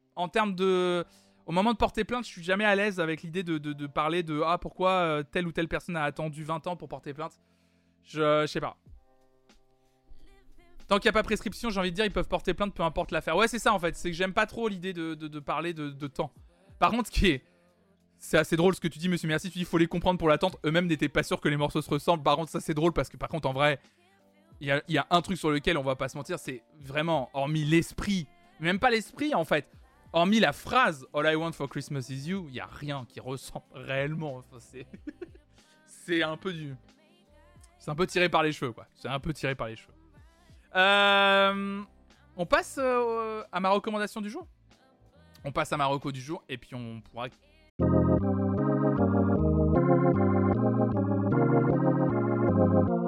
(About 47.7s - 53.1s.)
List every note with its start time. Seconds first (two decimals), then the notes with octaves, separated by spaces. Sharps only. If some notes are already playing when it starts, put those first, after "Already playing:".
47.79 F2 C3 F3 G#3 D#4
48.18 G2 G3 C4
48.58 C#3 G#3 C4 D#4
48.96 G2 G3 A#3 C#4
49.36 D#2 D#3 G#3
49.75 C#3 F3 C4 F4
50.14 G2 G3 C4 F4
50.53 A#2 G#3 C4
50.92 G#2 G3 C#4
51.31 C3 D#3 A#3 C#4 F4
51.70 C#3 F3 C4 D#4
52.09 A#2 G#3 C#4 F4
52.48 G2 F3 G#3 C4
52.88 F3 A#3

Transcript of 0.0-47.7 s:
en termes de. Au moment de porter plainte, je suis jamais à l'aise avec l'idée de, de, parler de Ah, pourquoi telle ou telle personne a attendu 20 ans pour porter plainte. Je, je sais pas. Tant qu'il n'y a pas prescription, j'ai envie de dire, ils peuvent porter plainte, peu importe l'affaire. Ouais, c'est ça en fait. C'est que j'aime pas trop l'idée de, parler de, temps. Par contre, ce qui est. C'est assez drôle ce que tu dis, monsieur Merci. Tu dis, faut les comprendre pour l'attente. Eux-mêmes n'étaient pas sûrs que les morceaux se ressemblent. Par contre, ça c'est drôle parce que, par contre, en vrai, il y a, un truc sur lequel on va pas se mentir. C'est vraiment, hormis l'esprit, même pas l'esprit en fait, hormis la phrase All I want for Christmas is you, il y a rien qui ressemble réellement. C'est. c'est un peu du. C'est un peu tiré par les cheveux, quoi. C'est un peu tiré par les cheveux. Euh, on passe euh, à ma recommandation du jour. On passe à ma reco du jour et puis on pourra